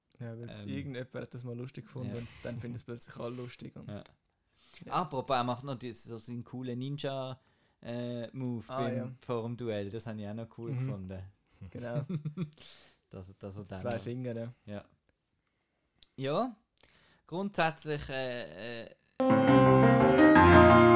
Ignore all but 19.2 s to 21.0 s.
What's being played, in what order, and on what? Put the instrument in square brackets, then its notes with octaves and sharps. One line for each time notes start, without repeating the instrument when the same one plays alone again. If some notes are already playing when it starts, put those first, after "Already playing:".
Already playing: [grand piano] C4
[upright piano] A2
[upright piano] C2 [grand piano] C4
[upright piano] C2
A#3
D#2
D#4
F2
[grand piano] F4
[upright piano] A#2 [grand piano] D#4
[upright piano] A#2 [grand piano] F4